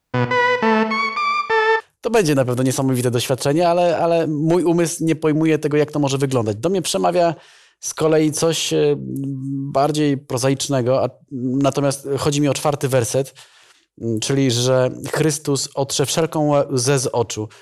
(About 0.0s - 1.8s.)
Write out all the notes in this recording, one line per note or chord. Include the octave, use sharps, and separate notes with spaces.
B2
B4
A3
C#6
D6
A4